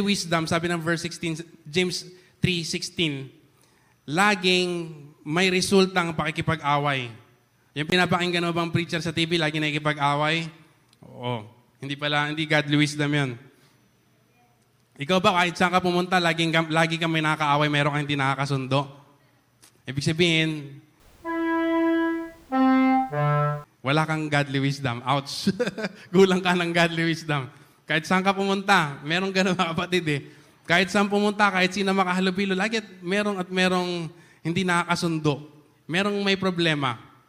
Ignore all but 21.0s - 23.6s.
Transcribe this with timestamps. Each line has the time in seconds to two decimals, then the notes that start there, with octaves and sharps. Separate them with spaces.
21.25 E4
22.52 C4
23.12 D3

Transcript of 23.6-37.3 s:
wala kang godly wisdom. Ouch. Gulang ka ng godly wisdom. Kahit saan ka pumunta, meron ganun mga kapatid eh. Kahit saan pumunta, kahit sino makahalubilo, lagi merong at merong hindi nakakasundo. Merong may problema.